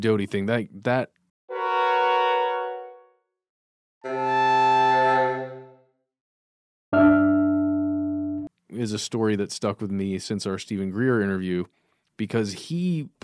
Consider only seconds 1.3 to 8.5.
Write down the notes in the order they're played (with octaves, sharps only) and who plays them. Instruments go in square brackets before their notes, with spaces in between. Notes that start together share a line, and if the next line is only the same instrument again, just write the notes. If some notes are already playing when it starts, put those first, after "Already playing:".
[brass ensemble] F#4 A#4 B4 C#5
[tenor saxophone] C3 [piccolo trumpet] A5
[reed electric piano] G2 D4 E5 F6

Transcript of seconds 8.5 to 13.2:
is a story that stuck with me since our Steven Greer interview because he